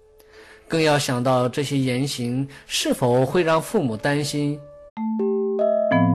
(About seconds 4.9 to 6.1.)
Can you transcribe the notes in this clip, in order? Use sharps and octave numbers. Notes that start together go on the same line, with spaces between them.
A3
G4
D#5 E5
A2 F3 B3 C4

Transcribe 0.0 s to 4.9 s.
更要想到这些言行是否会让父母担心、